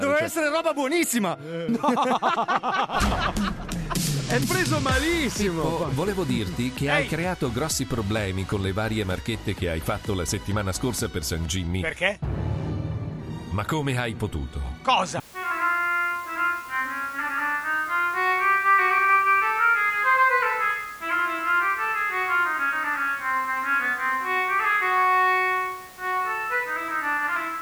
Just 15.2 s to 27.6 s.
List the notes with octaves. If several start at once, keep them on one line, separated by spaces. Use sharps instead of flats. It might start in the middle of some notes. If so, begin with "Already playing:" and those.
F#4
F4
E4
F4
E4
F4
C4
C#4
C#4
D4
C#4
D4
D#4
F4
F#4
G4
G4
F#4
G4
G4
G4
A4
A#4
G#4
G#4
C5
C5
B4
A4
G#4
E4
F4
E4
F4
G4
A4
G#4
F#4
F4
D#4
C#4
D#4
D4
C#4
C4
C4
C#4
B3
C4
F#4
G4
A4
G#4
F#4
F#4
A4
B4
D#4
E4
D#4
D4
D4
F4
E4